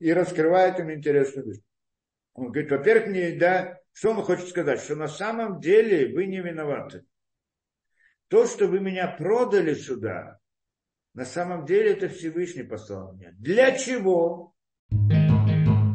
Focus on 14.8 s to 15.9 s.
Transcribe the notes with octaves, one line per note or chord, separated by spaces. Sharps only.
G#2
D#3 G#3
G#2
D#3 G#3
G#2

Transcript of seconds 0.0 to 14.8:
И раскрывает им интересную вещь. Он говорит, во-первых, не, да, что он хочет сказать? Что на самом деле вы не виноваты. То, что вы меня продали сюда, на самом деле это Всевышний послал меня. Для чего?